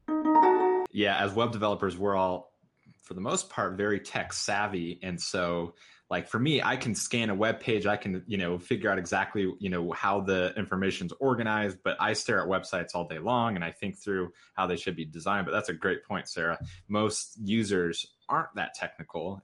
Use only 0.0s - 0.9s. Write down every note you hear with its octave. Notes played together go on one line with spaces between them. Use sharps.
D#4
D#4
A#5
F#4 F#5 A5
F#4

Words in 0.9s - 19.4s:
Yeah as web developers we're all for the most part very tech savvy. And so like for me i can scan a web page. I can you know figure out exactly you know how the information's organized but i stare at websites all day long and i think through how they should be designed. But that's a great point sarah. Most users aren't that technical.